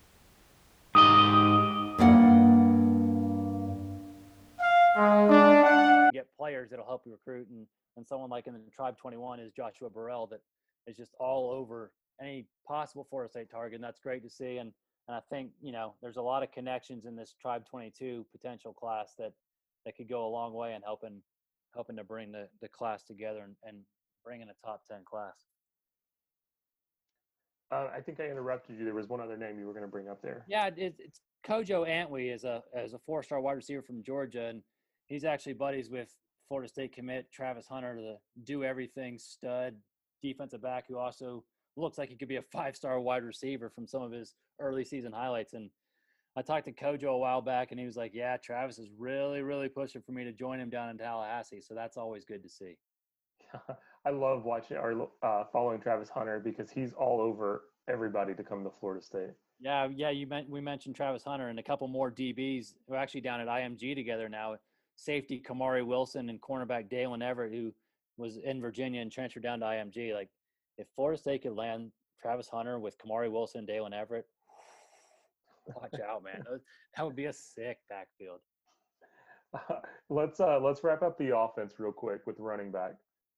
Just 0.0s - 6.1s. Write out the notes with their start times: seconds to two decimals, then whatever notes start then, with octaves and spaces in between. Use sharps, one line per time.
0.95 G#2 G4 D#5 D#6
1.98 G2 A#3 D5 F#5
4.60 F5
4.96 G#3
5.29 D4
5.64 F#5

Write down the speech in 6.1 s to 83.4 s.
get players that'll help you recruit and and someone like in the tribe 21 is joshua burrell that is just all over any possible Florida State target and that's great to see and and I think you know there's a lot of connections in this tribe 22 potential class that that could go a long way in helping helping to bring the, the class together and, and bring in a top 10 class. Uh, I think I interrupted you. There was one other name you were going to bring up there. Yeah, it's, it's Kojo Antwi is a as a four star wide receiver from Georgia, and he's actually buddies with Florida State commit Travis Hunter, the do everything stud defensive back, who also looks like he could be a five star wide receiver from some of his early season highlights. And I talked to Kojo a while back, and he was like, "Yeah, Travis is really, really pushing for me to join him down in Tallahassee, so that's always good to see." I love watching or uh, following Travis Hunter because he's all over everybody to come to Florida State. Yeah, yeah. You meant we mentioned Travis Hunter and a couple more DBs who are actually down at IMG together now. Safety Kamari Wilson and cornerback Daylen Everett, who was in Virginia and transferred down to IMG. Like, if Florida State could land Travis Hunter with Kamari Wilson and Everett, Watch out, man. That would be a sick backfield. Uh, let's uh, let's wrap up the offense real quick with running back.